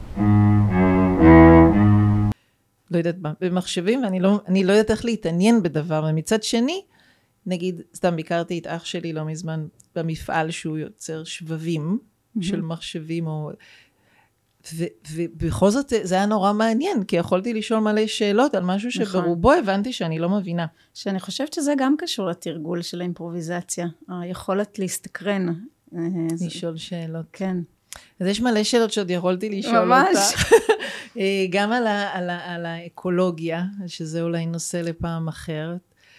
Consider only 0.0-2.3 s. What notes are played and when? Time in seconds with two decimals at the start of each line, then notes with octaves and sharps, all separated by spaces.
0.16 G#2
0.68 F#2
1.19 E2
1.71 G#2